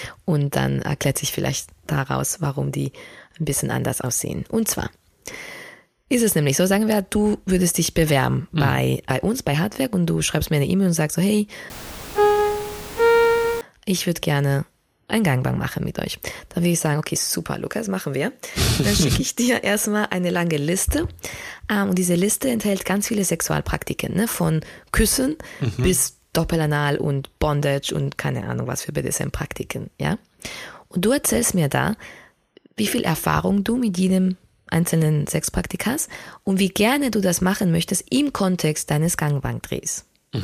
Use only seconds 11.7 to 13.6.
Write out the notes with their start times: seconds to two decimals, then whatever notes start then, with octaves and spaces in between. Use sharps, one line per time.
12.17 G#4
12.98 A#4